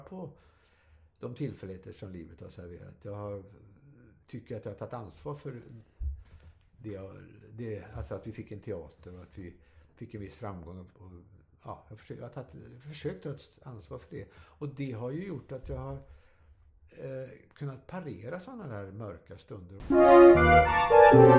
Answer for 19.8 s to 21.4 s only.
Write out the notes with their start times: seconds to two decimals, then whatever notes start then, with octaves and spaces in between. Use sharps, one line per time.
19.90 C#4 F4 D#5
20.35 D#2 B4 F5 D6 F#6 C7
20.65 A5 A#5 C#6 D6
20.90 A#4 B4 D5 G#5 A5
21.11 B2 C4 C#4 G4 A4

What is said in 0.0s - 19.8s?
på de tillfälligheter som livet har serverat. Jag har, tycker att jag har tagit ansvar för det, det, alltså att vi fick en teater och att vi fick en viss framgång. Och, ja, jag, försökt, jag har tagit, försökt ta ett ansvar för det. Och det har ju gjort att jag har eh, kunnat parera sådana där mörka stunder.